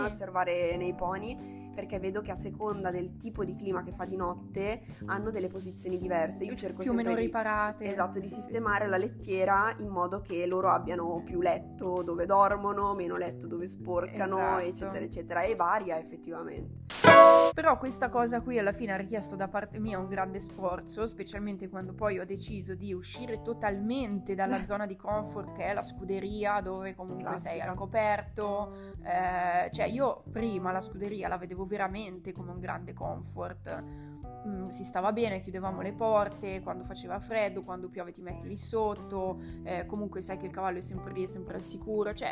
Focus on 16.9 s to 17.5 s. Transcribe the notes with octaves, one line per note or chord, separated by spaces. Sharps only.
E4 B4 C#5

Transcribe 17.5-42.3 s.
Però questa cosa qui alla fine ha richiesto da parte mia un grande sforzo, specialmente quando poi ho deciso di uscire totalmente dalla zona di comfort che è la scuderia, dove comunque Classica. sei al coperto. Eh, cioè io prima la scuderia la vedevo veramente come un grande comfort. Mm, si stava bene, chiudevamo le porte, quando faceva freddo, quando piove ti metti lì sotto, eh, comunque sai che il cavallo è sempre lì, è sempre al sicuro, cioè